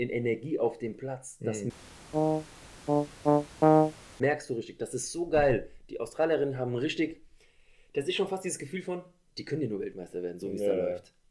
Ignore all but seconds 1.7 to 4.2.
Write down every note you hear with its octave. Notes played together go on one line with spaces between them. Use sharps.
D#3
D3
D3
D#3